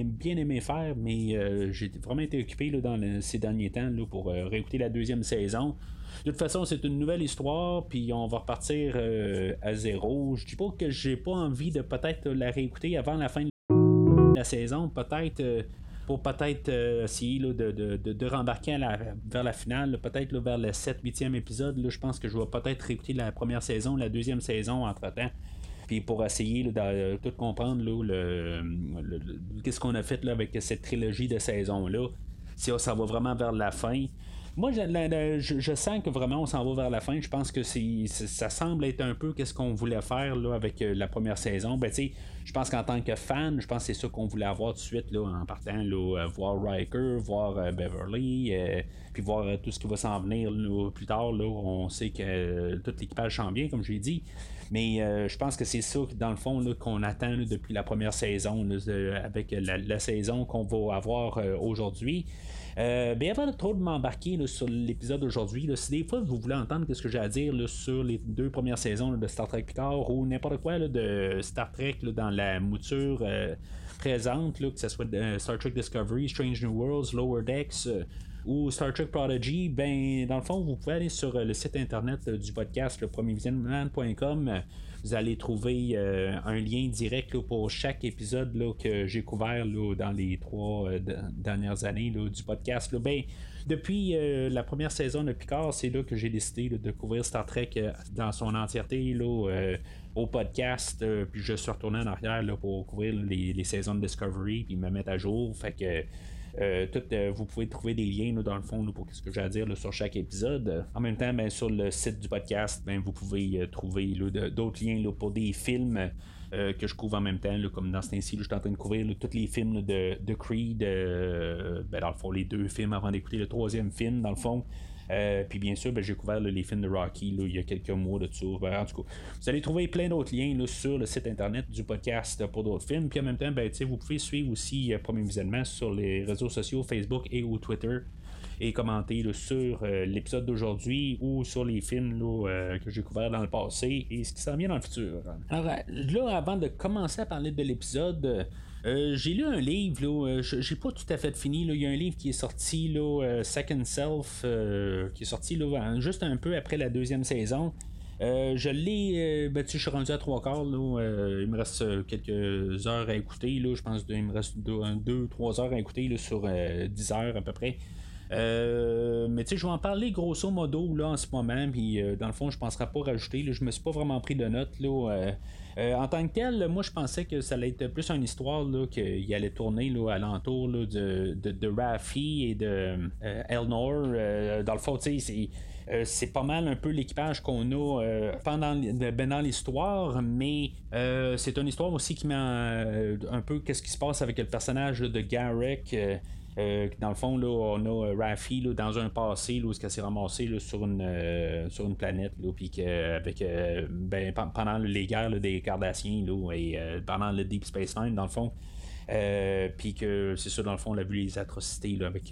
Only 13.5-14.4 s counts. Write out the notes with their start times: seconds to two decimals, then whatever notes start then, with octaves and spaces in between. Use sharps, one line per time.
13.70 A2 E3 D#4 F#4
14.06 E2 C#3 E3 E4
14.18 F#4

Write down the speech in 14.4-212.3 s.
la saison, peut-être euh, pour peut-être euh, essayer là, de, de, de, rembarquer vers la finale, là, peut-être là, vers le 7-8e épisode. Là, je pense que je vais peut-être réécouter la première saison, la deuxième saison entre-temps. Puis pour essayer là, de tout comprendre là, le, le- qu'est-ce qu'on a fait là, avec cette trilogie de saisons-là. Si ça va vraiment vers la fin. Moi, je, sens que vraiment on s'en va vers la fin. Je pense que ça semble être un peu qu'est-ce qu'on voulait faire là, avec euh, la première saison. Ben, je pense qu'en tant que fan, je pense que c'est ça qu'on voulait avoir tout de suite là, en partant, là, euh, voir Riker, voir euh, Beverly, puis voir tout ce qui va s'en venir plus tard. Là, on sait que tout l'équipage s'en bien, comme j'ai dit. Mais je pense que c'est ça, dans le fond, qu'on attend depuis la première saison, avec la, saison qu'on va avoir aujourd'hui. Euh, ben avant de trop de m'embarquer sur l'épisode d'aujourd'hui, si des fois vous voulez entendre ce que j'ai à dire sur les deux premières saisons de Star Trek Picard ou n'importe quoi de Star Trek dans la mouture euh, présente, que ce soit de Star Trek Discovery, Strange New Worlds, Lower Decks euh, ou Star Trek Prodigy, ben dans le fond, vous pouvez aller sur euh, le site internet euh, du podcast, le Vous allez trouver euh, un lien direct pour chaque épisode là, que j'ai couvert là, dans les trois de- dernières années du podcast. Ben, depuis la première saison de Picard, c'est là que j'ai décidé de couvrir Star Trek dans son entièreté au podcast. puis je suis retourné en arrière pour couvrir les, les saisons de Discovery puis me mettre à jour. Fait que tout, euh, vous pouvez trouver des liens dans le fond pour ce que j'ai à dire sur chaque épisode. En même temps, ben, sur le site du podcast, ben, vous pouvez euh, trouver d'autres liens pour des films euh, que je couvre en même temps, comme dans ce temps-ci, je suis en train de couvrir tous les films de, Creed, euh, ben, dans le fond, les deux films avant d'écouter le troisième film, dans le fond. Puis bien sûr, ben, j'ai couvert les films de Rocky il y a quelques mois de tout ben, en tout cas, vous allez trouver plein d'autres liens sur le site internet du podcast pour d'autres films. Puis en même temps, ben, vous pouvez suivre aussi Premier Visionnement sur les réseaux sociaux Facebook et ou Twitter et commenter sur euh, l'épisode d'aujourd'hui ou sur les films euh, que j'ai couverts dans le passé et ce qui s'en vient dans le futur. Alors là, avant de commencer à parler de l'épisode, euh, j'ai lu un livre, là, j'ai pas tout à fait fini. Là. Il y a un livre qui est sorti, là, Second Self, qui est sorti là, juste un peu après la deuxième saison. je l'ai. Ben, je suis rendu à trois quarts. il me reste quelques heures à écouter. Là, je pense qu'il me reste deux, trois heures à écouter sur 10 heures à peu près. Euh, mais tu sais, je vais en parler grosso modo là en ce moment, puis euh, dans le fond, je ne penserai pas rajouter. Là, je me suis pas vraiment pris de notes. Là, euh, en tant que tel, moi je pensais que ça allait être plus une histoire qu'il allait tourner là, alentour là, de, de, Raffi et de Elnor. dans le fond, tu sais, c'est pas mal un peu l'équipage qu'on a pendant ben, dans l'histoire, mais c'est une histoire aussi qui met un peu qu'est-ce qui se passe avec le personnage de Garrick. Euh, dans le fond, là, on a euh, Raffi dans un passé où elle s'est ramassée sur, une, euh, sur une planète, puis avec, ben, pendant les guerres des Cardassiens et pendant le Deep Space Nine, dans le fond, euh, puis que c'est ça, dans le fond, on a vu les atrocités là, avec